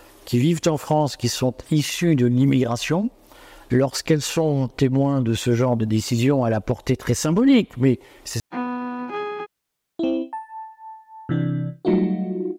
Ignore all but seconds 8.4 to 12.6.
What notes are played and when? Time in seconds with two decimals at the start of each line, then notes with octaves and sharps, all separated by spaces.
8.52 B3
9.12 G#4
9.99 C4 E4
10.33 A5
11.29 C3 E3 D4
11.85 F#3 G3 A3 D#4 F4 F#4